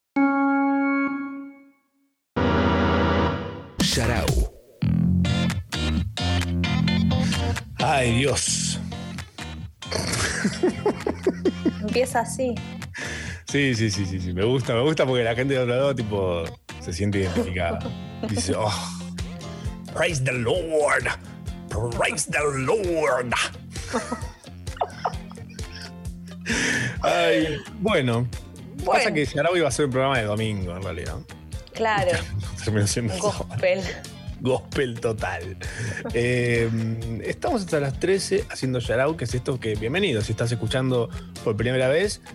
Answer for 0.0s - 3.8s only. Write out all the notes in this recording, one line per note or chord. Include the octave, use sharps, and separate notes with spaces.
C#4
E2 G2 C#3 A#3 B3